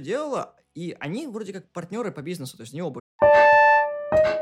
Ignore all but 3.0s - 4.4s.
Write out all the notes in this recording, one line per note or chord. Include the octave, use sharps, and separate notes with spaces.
D5 A5
D#5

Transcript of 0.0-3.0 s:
делала, и они вроде как партнеры по бизнесу, то есть они оба